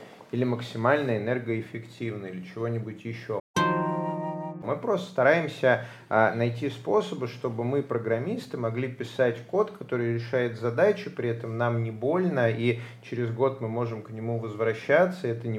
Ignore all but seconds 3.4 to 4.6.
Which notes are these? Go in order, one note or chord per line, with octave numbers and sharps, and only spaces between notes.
D#3 F3 F#3 C5 D#5 G5 A#5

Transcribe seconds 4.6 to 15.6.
Мы просто стараемся а, найти способы, чтобы мы, программисты, могли писать код, который решает задачи, при этом нам не больно, и через год мы можем к нему возвращаться, это не